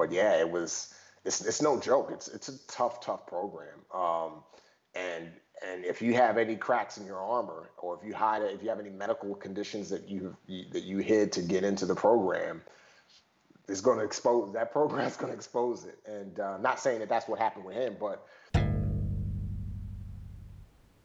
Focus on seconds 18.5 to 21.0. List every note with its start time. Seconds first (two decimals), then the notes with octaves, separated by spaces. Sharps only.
18.54 D1 G1 A2